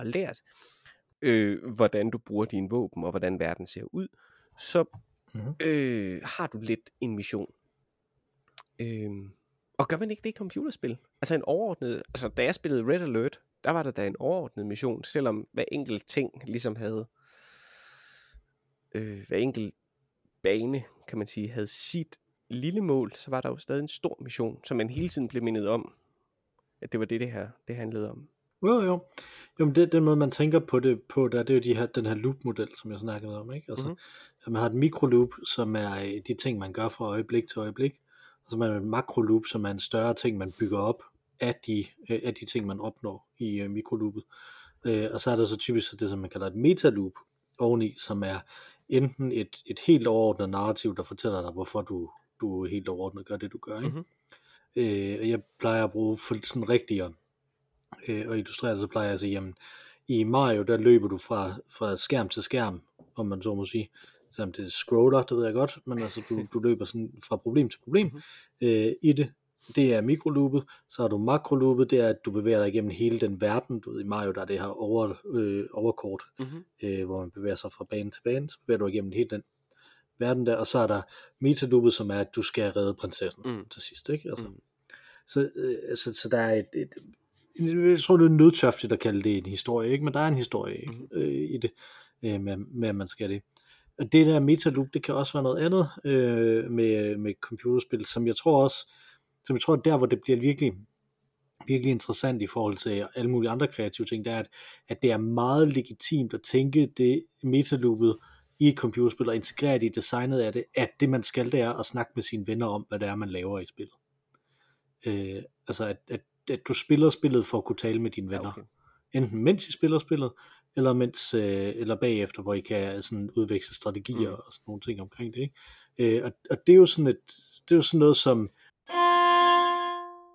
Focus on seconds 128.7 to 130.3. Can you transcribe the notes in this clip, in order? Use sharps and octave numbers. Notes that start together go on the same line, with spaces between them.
F4 G#6